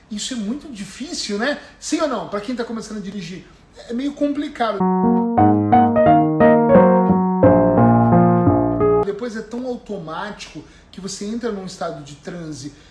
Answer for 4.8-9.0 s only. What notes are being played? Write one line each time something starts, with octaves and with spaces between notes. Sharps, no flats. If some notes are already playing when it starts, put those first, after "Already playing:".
Already playing: F#3
A#3
G#2 F#5
A#3 F#5
D#5
D#3 F5
A#3 D#5
C#5
F#3 C5
F#3
A#1 C5
A#2
F3
A#1
G#4